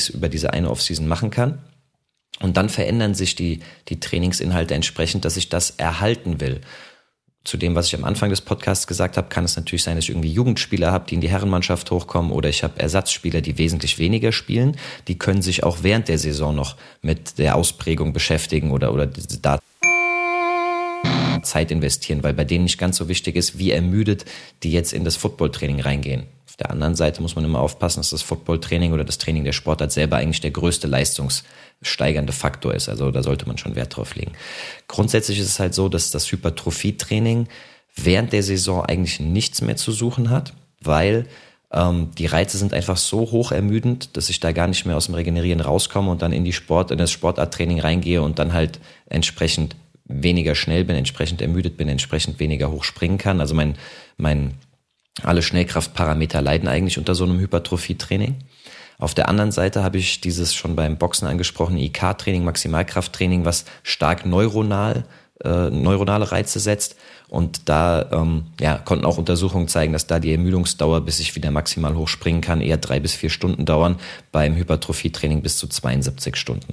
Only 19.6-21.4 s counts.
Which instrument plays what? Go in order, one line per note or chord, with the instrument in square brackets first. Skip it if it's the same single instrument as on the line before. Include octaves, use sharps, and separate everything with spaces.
[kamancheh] F4 [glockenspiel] D7
[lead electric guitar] E2 C3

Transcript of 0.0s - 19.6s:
es über diese eine Offseason machen kann. Und dann verändern sich die, die Trainingsinhalte entsprechend, dass ich das erhalten will. Zu dem, was ich am Anfang des Podcasts gesagt habe, kann es natürlich sein, dass ich irgendwie Jugendspieler habe, die in die Herrenmannschaft hochkommen oder ich habe Ersatzspieler, die wesentlich weniger spielen. Die können sich auch während der Saison noch mit der Ausprägung beschäftigen oder, oder da